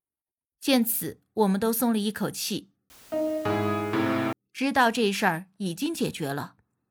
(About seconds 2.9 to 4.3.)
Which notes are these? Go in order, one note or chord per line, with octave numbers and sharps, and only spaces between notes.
D#4
G#2 E4 G#4
A2 C3 E4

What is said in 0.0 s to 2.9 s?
见此，我们都松了一口气，